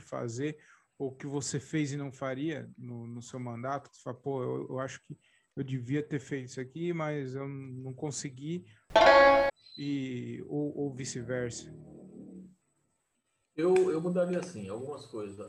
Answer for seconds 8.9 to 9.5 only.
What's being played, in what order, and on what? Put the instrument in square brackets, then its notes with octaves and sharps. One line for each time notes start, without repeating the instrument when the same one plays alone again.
[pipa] A3
F4
C#4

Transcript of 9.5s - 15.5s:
e, ou, ou vice-versa. Eu, eu mudaria assim, algumas coisas.